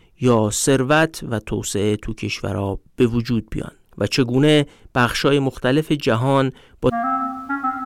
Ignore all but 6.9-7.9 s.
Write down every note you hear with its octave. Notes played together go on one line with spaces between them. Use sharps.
A#3
C4
C#4
C4